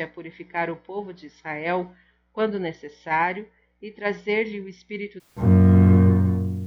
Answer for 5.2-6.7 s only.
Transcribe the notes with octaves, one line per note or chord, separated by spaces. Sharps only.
F#2 A#2